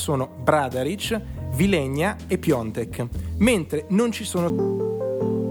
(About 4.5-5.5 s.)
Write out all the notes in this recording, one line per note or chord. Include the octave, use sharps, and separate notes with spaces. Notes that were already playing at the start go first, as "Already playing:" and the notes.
Already playing: A2 F#3 A3 C4 A4
G4
A4
C5
A2 F#3 A3 C4 A4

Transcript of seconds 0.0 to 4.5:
sono Bradaric, Vilegna e Piontek, mentre non ci sono